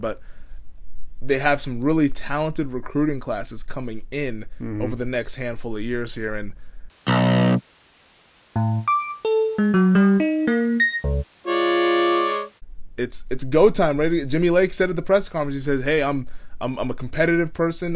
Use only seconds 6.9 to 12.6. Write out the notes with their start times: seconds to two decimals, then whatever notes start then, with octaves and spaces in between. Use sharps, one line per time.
7.08 B1
8.56 A2
8.88 D6
9.25 A4
9.58 G#3
9.74 F#3
9.95 G3
10.20 D#4
10.47 A#3
10.80 A#6
11.04 C#2
11.47 G#3 F4 C#5 D5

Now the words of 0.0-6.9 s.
But they have some really talented recruiting classes coming in over the next handful of years here, and